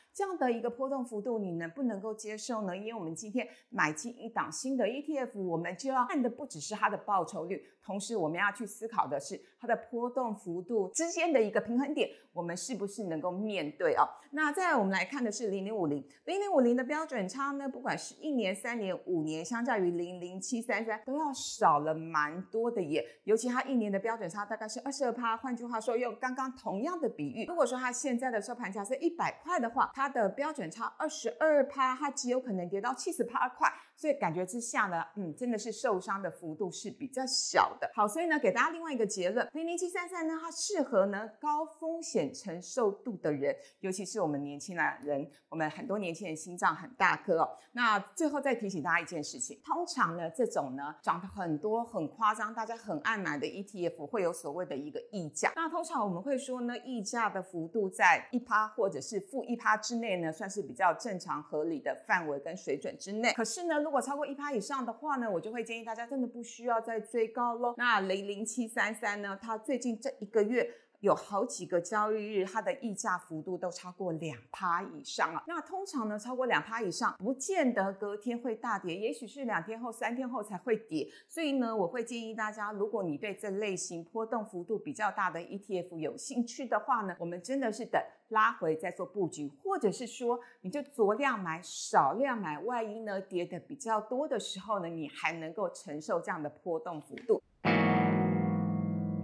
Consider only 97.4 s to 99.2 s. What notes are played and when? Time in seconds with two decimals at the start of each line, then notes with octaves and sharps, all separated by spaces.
97.65 G#2 E3 F#3 A#3 B3 F#4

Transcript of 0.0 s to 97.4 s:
这样的一个波动幅度，你能不能够接受呢？因为我们今天买进一档新的 ETF，我们就要看的不只是它的报酬率，同时我们要去思考的是它的波动幅度之间的一个平衡点，我们是不是能够面对哦？那再我们来看的是零零五零，零零五零的标准差呢，不管是一年、三年、五年，相较于零零七三三都要少了蛮多的耶。尤其它一年的标准差大概是二十二趴，换句话说，用刚刚同样的比喻，如果说它现在的收盘价是一百块的话，它的标准差二十二趴，它极有可能跌到七十趴块，所以感觉之下呢，嗯，真的是受伤的幅度是比较小的。好，所以呢，给大家另外一个结论，零零七三三呢，它适合呢高风险承受度的人，尤其是我们年轻的人，我们很多年轻人心脏很大颗哦。那最后再提醒大家一件事情，通常呢，这种呢涨得很多很夸张，大家很爱买的 ETF 会有所谓的一个溢价。那通常我们会说呢，溢价的幅度在一趴或者是负一趴之内呢。算是比较正常合理的范围跟水准之内。可是呢，如果超过一趴以上的话呢，我就会建议大家真的不需要再追高喽。那零零七三三呢，它最近这一个月。有好几个交易日，它的溢价幅度都超过两趴以上了。那通常呢，超过两趴以上，不见得隔天会大跌，也许是两天后、三天后才会跌。所以呢，我会建议大家，如果你对这类型波动幅度比较大的 ETF 有兴趣的话呢，我们真的是等拉回再做布局，或者是说，你就酌量买、少量买，万一呢跌的比较多的时候呢，你还能够承受这样的波动幅度。